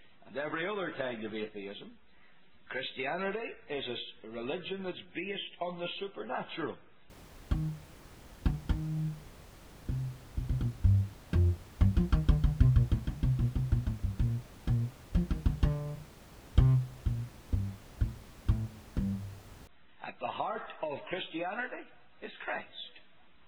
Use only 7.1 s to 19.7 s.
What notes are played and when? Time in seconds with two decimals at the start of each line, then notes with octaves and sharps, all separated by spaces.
7.51 D#3
8.46 D3
8.69 D#3
9.89 C3
10.37 C3
10.49 C3
10.61 A#2
10.84 G2
11.33 F2
11.81 G2
11.97 F3
12.12 D#3
12.29 D3
12.44 D3
12.60 C3
12.76 A#2
12.92 A2
13.07 D3
13.23 C3
13.39 A#2
13.55 C3
13.72 A#2
13.87 A2
14.03 G2
14.19 A#2
14.67 A#2
15.15 F3
15.31 D#3
15.46 D3
15.63 D3
16.58 C3
17.06 A#2
17.53 G2
18.01 A2
18.49 A2
18.97 G2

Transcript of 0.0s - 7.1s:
and every other kind of atheism. Christianity is a religion that's based on the supernatural.